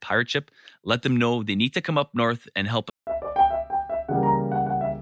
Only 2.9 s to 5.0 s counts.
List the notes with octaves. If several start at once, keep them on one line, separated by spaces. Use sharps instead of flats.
E5
D5
G5
E5
G5
E5
C#3 E3 G3 A#3 F#5
A#5
F#5
F#5
E5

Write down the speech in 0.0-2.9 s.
Pirate Ship, let them know they need to come up north and help